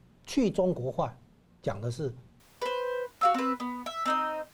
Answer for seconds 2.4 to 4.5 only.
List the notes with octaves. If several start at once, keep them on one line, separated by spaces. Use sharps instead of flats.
B4 C5
F#4 F5 E6
C4 B4
B3
E5
C4 D#4 D#5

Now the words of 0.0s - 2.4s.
去中国化讲的是